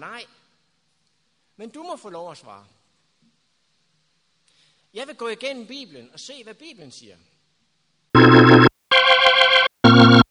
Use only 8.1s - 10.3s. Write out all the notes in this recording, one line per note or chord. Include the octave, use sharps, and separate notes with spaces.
B2 C4 D#4 F4 A4 G#6
C5 F5 G5 C6 C#6
A#2 A#3 C4 C#6 F6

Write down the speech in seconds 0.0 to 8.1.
nej. Men du må få lov at svare. Jeg vil gå igennem Bibelen og se, hvad Bibelen siger.